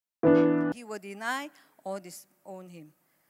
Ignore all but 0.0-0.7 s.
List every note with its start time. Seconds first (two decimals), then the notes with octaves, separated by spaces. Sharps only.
0.23 E3 B3 D4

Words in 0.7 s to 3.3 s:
he would deny or disown him.